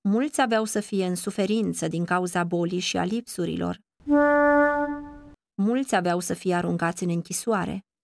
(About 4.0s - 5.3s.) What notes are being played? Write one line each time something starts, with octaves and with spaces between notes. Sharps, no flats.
D4